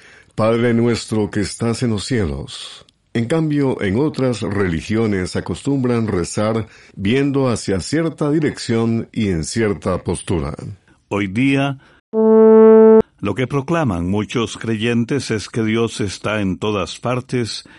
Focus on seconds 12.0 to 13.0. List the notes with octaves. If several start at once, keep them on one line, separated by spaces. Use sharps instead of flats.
A3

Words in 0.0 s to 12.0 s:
Padre Nuestro que estás en los cielos. En cambio, en otras religiones acostumbran rezar viendo hacia cierta dirección y en cierta postura. Hoy día,